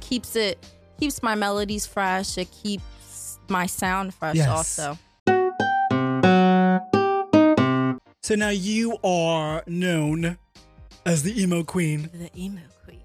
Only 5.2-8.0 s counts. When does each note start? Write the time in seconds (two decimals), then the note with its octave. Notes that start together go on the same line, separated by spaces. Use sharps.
5.27 F#4
5.60 G5
5.91 C3
6.23 F#3
6.93 G4
7.33 D#4
7.57 C3